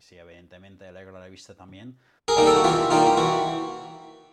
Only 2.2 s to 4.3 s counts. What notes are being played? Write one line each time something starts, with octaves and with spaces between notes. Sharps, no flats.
G#4 A#4
G3 A#3 D#4
G4 A4
F#4
E3 F4 G4
G3 A#3 D#4 F4 G4
G4
E3 F#4